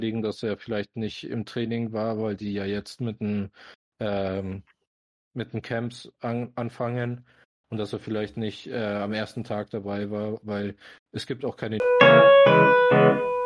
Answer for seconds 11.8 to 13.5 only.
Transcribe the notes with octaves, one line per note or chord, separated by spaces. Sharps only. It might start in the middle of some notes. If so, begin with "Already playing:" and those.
Already playing: B4
C#3 E3 A#3 C#4 C#5
C#3 E3 G#3 B4
C#3 E3 G#3 B3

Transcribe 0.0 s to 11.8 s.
liegen, dass er vielleicht nicht im Training war, weil die ja jetzt mit den, ähm, mit den Camps an, anfangen und dass er vielleicht nicht äh, am ersten Tag dabei war, weil es gibt auch keine